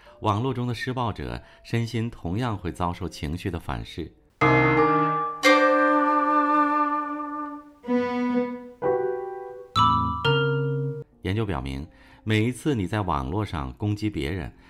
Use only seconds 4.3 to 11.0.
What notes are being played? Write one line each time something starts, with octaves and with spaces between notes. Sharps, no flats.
C2 D#3 D4 D#4 A#4 D6 D#6 C7
A#4 G#5 D6
D4 F#4 C5 D6
B3
F#4 G4 B4
E2 A2 C4 B5 D6 E6
C#3 C4 A#4 A#5 F6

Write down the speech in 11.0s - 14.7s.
研究表明，每一次你在网络上攻击别人，